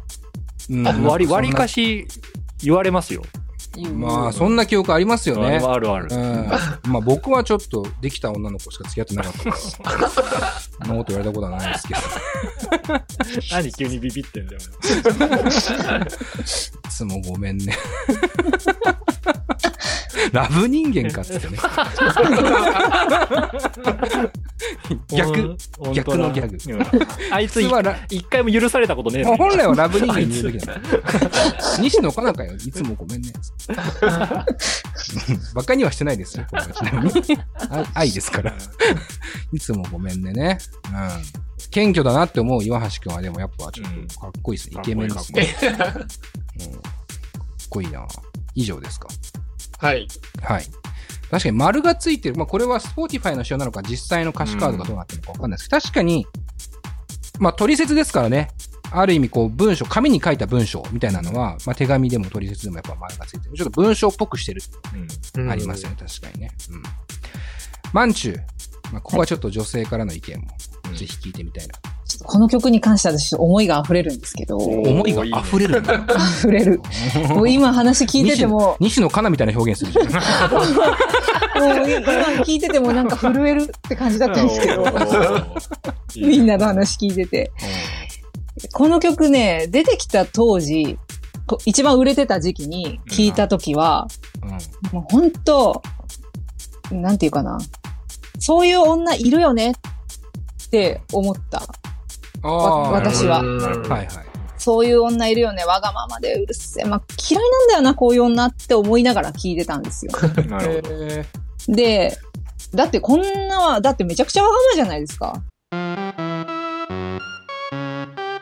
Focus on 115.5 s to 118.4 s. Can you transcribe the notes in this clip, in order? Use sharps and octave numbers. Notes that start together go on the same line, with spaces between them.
F3
G3
E3
E4
F#2
F6
C#5
C#3
G4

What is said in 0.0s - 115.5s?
うん割り、割りかし。し言われますよ。まあ、そんな記憶ありますよね。あるある。うん。まあ僕はちょっとできた女の子しか付き合ってなかったから。そんなこと言われたことはないですけど。何急にビビってんだよ。いつもごめんね。ラブ人間かっつってね。逆。逆のギャグあいつはラ一回も許されたことねえ本来はラブ人間に言うべきなの。西野かなかよ。いつもごめんね。バカにはしてないですよ。愛ですから。いつもごめんねね。うん。謙虚だなって思う岩橋くんはでもやっぱちょっとかっこいいですね。イケメンですね。うん。かっこいいな以上ですか。はい。はい。確かに丸がついてる。まあ、これは Spotify の仕様なのか、実際の歌詞カードがどうなってるのかわかんないですけど、確かに、まあ、取説ですからね。ある意味、こう、文章、紙に書いた文章みたいなのは、まあ、手紙でも取説でもやっぱ丸がついてる。ちょっと文章っぽくしてる。うんありますよね、確かにね。うん。マンチュー。まあ、ここはちょっと女性からの意見も、ぜひ聞いてみたいな。ちょっとこの曲に関しては私思いが溢れるんですけど、お思いが溢れるんだ。溢れる。もう今話聞いてても、西野カナみたいな表現するじゃん。もう今聞いててもなんか震えるって感じだったんですけど、みんなの話聞いてて。この曲ね、出てきた当時、こ一番売れてた時期に聞いた時は、うん。もう本当なんていうかな。そういう女いるよねって思った。私はうんはいはい。そういう女いるよね。わがままでうるせえ。まあ、嫌いなんだよな、こういう女って思いながら聞いてたんですよ。なるほど。えで、だってこんな、だってめちゃくちゃわがままじゃないですか。